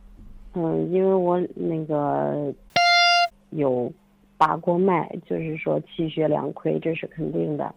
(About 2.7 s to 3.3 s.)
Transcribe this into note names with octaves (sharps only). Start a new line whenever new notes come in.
F5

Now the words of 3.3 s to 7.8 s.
有把过脉，就是说气血两亏，这是肯定的。